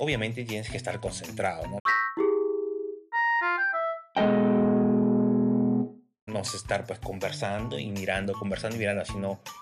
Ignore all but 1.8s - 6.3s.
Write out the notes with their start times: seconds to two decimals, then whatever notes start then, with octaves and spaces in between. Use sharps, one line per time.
1.85 C#6 E6 G6 A#6 B6
2.17 E4 G4 G#4
3.13 A#5
3.42 F4
3.58 G5
3.73 E5
4.17 B2 G#3 A4 D#5 G5